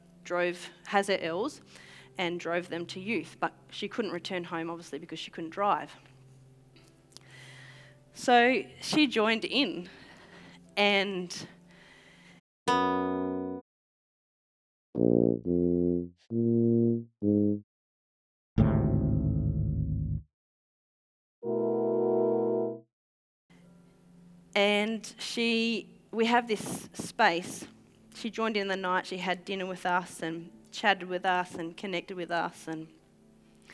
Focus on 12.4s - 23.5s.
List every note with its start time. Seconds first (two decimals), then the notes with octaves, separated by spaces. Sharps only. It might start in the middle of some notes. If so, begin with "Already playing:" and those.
12.68 F#2 B3
14.96 A#1
15.46 F2
16.32 A#2
17.22 G#2
18.58 G#1 D2 A2 C3
21.45 B2 A3 E4 F#4 A#4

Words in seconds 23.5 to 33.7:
and she we have this space. She joined in the night. She had dinner with us and chatted with us and connected with us and